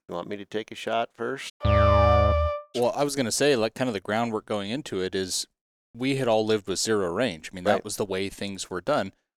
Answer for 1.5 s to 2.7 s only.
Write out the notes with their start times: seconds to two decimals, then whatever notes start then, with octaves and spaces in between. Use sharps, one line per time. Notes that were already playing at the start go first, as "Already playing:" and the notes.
1.65 D#2 G#2 D5